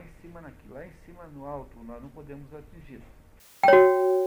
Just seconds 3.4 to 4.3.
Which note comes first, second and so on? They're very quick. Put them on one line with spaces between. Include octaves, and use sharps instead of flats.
G5 C#5 F#4